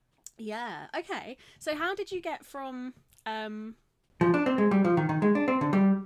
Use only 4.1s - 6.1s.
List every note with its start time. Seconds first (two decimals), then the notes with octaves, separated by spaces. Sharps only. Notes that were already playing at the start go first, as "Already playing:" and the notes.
4.21 F3
4.34 D4
4.46 C4
4.58 G#3
4.71 G3
4.84 F3
4.97 D#3
5.09 D#3
5.22 G#3
5.35 D4
5.48 C4
5.61 D3
5.73 G3